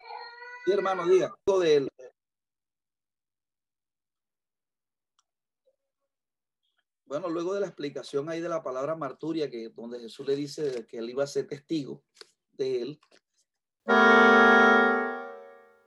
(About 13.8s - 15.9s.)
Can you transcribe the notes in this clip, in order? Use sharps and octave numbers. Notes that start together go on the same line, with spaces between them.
A3 B3 G4 A4 A#4 C#5